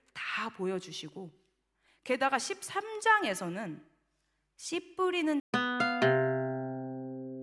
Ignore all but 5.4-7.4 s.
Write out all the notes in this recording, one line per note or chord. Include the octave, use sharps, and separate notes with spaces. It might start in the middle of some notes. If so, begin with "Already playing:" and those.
B3
F5
C3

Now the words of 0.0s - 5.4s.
다 보여주시고 게다가 13장에서는 씨 뿌리는